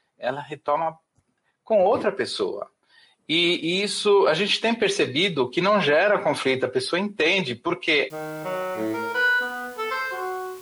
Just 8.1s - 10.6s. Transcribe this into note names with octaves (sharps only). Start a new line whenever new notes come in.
D#3
F#3
A2
A#4
B4
B3
A4
C5
F#4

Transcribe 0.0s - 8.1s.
ela retoma com outra pessoa. E, e isso a gente tem percebido que não gera conflito, a pessoa entende, porque